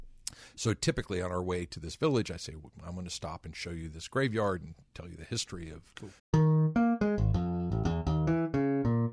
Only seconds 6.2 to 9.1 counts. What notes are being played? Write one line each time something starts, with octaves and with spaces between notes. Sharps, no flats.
D#3
A#3
G#3
G#1
F2
A1
E2
D#2
E3
C#3
A#2